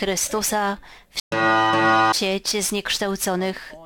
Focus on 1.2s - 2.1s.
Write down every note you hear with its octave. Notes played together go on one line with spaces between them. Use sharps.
A2
A2